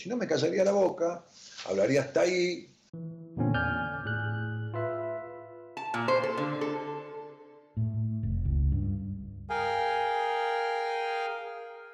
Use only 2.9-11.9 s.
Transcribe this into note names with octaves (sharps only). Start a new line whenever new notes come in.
E3
E2 A#2 D3 C4 C#4
D5 G#5 F6 G6
A2 G#4 F#6
F4 B4 E5
A5
A#2
C5
A4
D3
A4
A2
F1
C#2
G2
G#4 A#4 F5 G5 G#5